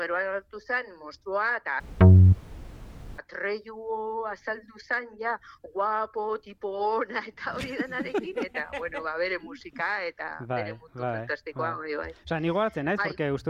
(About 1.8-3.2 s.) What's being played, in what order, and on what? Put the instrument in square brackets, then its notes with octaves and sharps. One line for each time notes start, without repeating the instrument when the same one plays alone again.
[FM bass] F#2